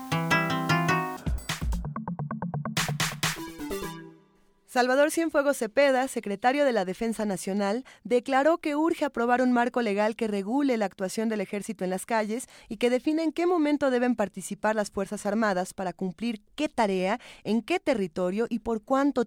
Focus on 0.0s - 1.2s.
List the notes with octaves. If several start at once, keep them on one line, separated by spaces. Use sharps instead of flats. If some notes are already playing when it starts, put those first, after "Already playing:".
Already playing: C4
E3
G3 E4
C4
E3 F4
D#4 F#4